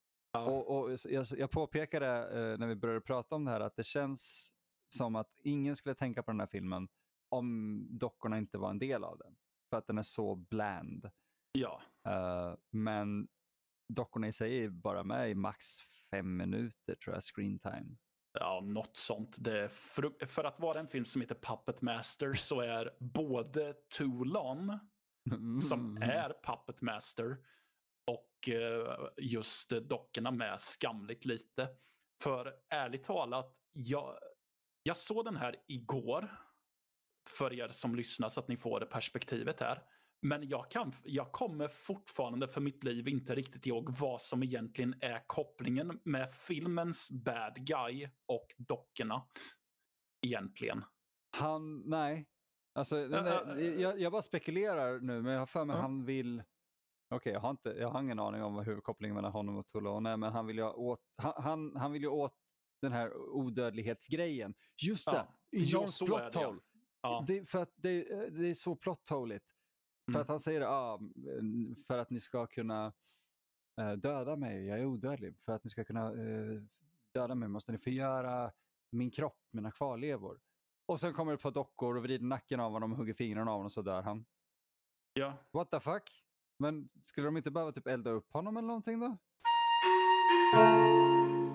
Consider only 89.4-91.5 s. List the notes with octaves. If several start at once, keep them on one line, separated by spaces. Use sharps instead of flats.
A#5
F#4
F4
C#3 A3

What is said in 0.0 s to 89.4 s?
Ja. Och, och jag, jag påpekade eh, när vi började prata om det här att det känns som att ingen skulle tänka på den här filmen om dockorna inte var en del av den. För att den är så bland. Ja. Uh, men dockorna i sig är bara med i max fem minuter tror jag, screen time. Ja, något sånt. Det för, för, att vara en film som heter Puppet Master så är både Toulon, mm. som är Puppet Master, och uh, just dockorna med skamligt lite. För ärligt talat, jag, jag såg den här igår. För er som lyssnar så att ni får det perspektivet här. Men jag, kan, jag kommer fortfarande för mitt liv inte riktigt ihåg vad som egentligen är kopplingen med filmens bad guy och dockorna. Egentligen. Han, nej. Alltså, uh, uh, jag, jag, bara spekulerar nu, men jag har för mig uh. han vill... Okej, okay, jag, har inte, jag har ingen aning om vad huvudkopplingen mellan honom och Toulon är, men han vill ju åt, han, han, vill ju åt den här odödlighetsgrejen. Just det, ja, Johns plot hole. Ja. Det, för att det, det är så plot holigt. Mm. För att han säger ah, för att ni ska kunna uh, döda mig, jag är odödlig. För att ni ska kunna uh, döda mig måste ni förgöra min kropp, mina kvarlevor. Och sen kommer det ett par dockor och vrider nacken av honom och hugger fingrarna av honom och så dör han. Ja. What the fuck? Men skulle de inte behöva typ elda upp honom eller någonting då?